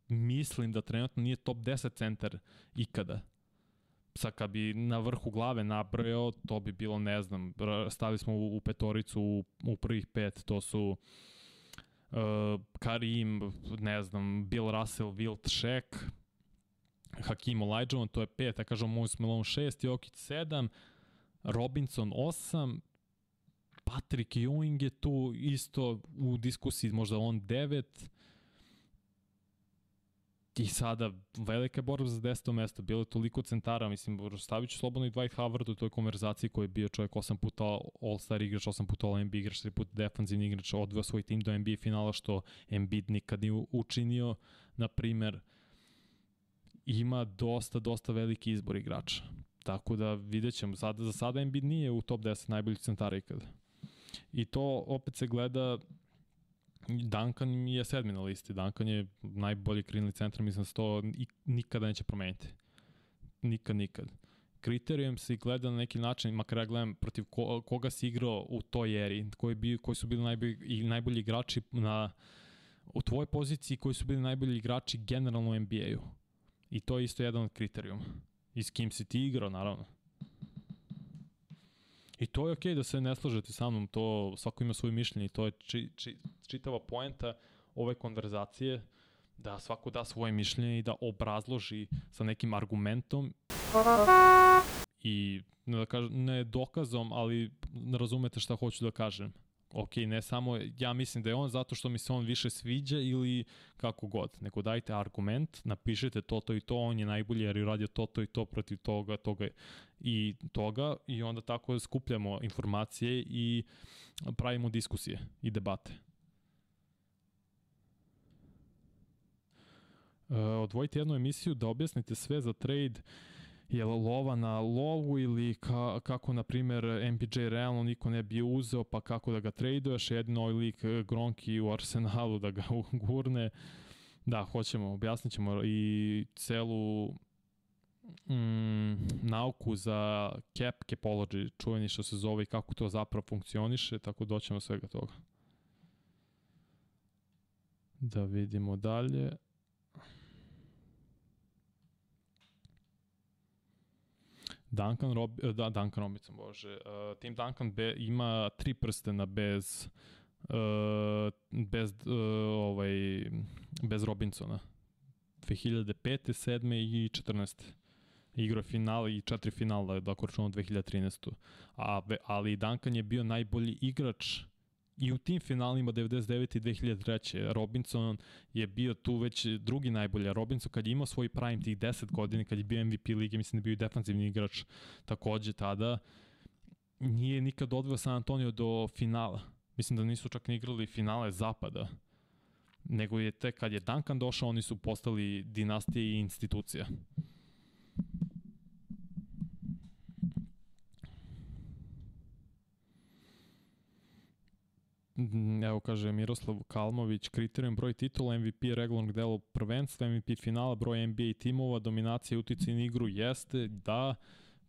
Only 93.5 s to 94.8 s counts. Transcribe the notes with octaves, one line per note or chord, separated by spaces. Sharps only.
A3
A#3
G#3
F#4